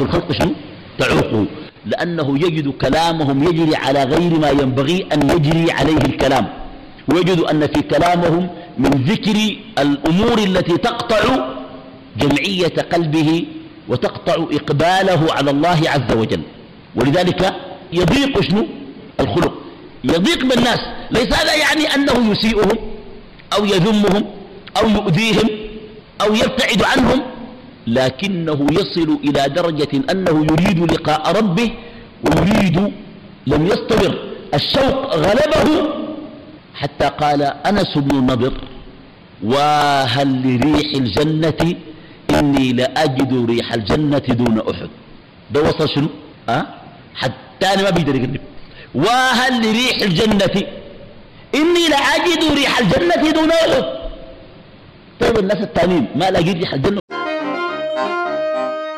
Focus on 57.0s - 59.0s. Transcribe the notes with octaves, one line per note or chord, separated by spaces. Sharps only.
D#2 F4 F5
D#4 D#5
D3 G3 C4 D4 D5
F4 F5
D2 D#4 D#5
D#4 D#5
C3 G3
F4 F5
D2 D#4 D#5
C3 G3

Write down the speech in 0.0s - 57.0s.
الخلق شنو؟ تعوقه. لأنه يجد كلامهم يجري على غير ما ينبغي أن يجري عليه الكلام. ويجد أن في كلامهم من ذكر الأمور التي تقطع جمعية قلبه وتقطع إقباله على الله عز وجل. ولذلك يضيق شنو؟ الخلق. يضيق بالناس ليس هذا يعني أنه يسيئهم أو يذمهم أو يؤذيهم أو يبتعد عنهم لكنه يصل إلى درجة أنه يريد لقاء ربه ويريد لم يستمر. الشوق غلبه حتى قال أنس بن النضر وهل لريح الجنة إني لأجد ريح الجنة دون أحد. ده وصل شنو؟ أه؟ حتى أنا ما بيقدر يقرب. وهل لريح الجنة إني لأجد ريح الجنة دون أحد. طيب الناس التانيين ما لاقي ريح الجنة